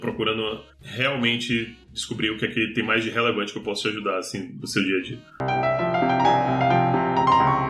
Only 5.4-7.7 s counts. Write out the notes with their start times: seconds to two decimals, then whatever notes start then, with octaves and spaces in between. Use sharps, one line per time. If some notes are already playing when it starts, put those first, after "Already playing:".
Already playing: C2
5.48 G5
5.56 C2
5.63 E5
5.79 F3 E5
5.94 F5
6.02 C3
6.09 G5
6.20 A#5
6.24 C2 G#5
6.48 C2
6.61 F5
6.70 F3 G5
6.94 C3
7.17 C#2 A#5
7.27 C6
7.32 A#5
7.40 C#2
7.47 C#6